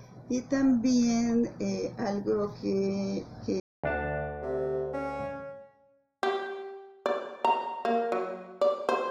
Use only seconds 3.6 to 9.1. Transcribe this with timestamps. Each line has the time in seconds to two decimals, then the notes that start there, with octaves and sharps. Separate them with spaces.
3.84 D2 D4 A5
4.42 C3
4.93 C#4
6.23 G4
7.06 D5
7.45 A#5
7.85 A#3
8.12 F#3
8.61 D5
8.89 C5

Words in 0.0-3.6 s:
y también eh, algo que,